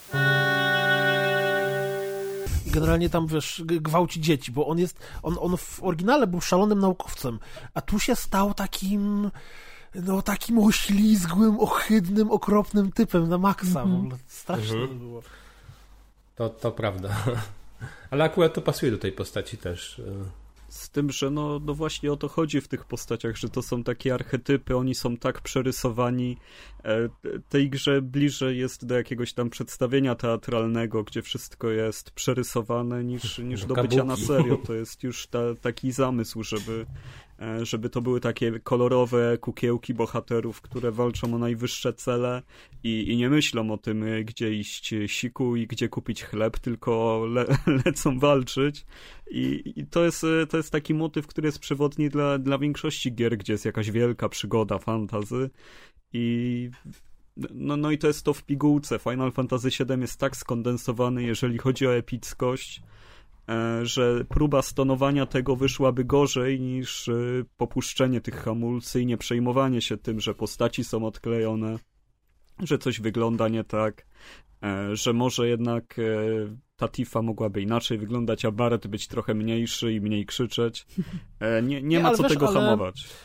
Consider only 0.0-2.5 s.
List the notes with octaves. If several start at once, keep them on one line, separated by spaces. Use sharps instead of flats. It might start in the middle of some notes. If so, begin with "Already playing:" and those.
C#3 G3 F#4